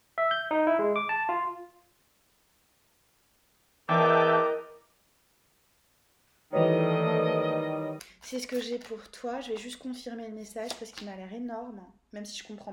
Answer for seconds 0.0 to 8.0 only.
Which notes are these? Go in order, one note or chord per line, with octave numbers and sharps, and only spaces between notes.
E5
G6
D#4
E4
G#3
D6
A5
F4
E2 A#4 D#5 E5 G5 A5 D6
D#3 E3 G3 A3 B4 C#5 D#5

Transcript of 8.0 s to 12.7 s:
C'est ce que j'ai pour toi. Je vais juste confirmer le message parce qu'il m'a l'air énorme, même si je comprends